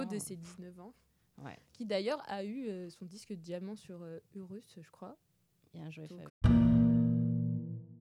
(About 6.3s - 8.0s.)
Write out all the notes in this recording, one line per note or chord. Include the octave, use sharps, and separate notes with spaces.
A#2 E3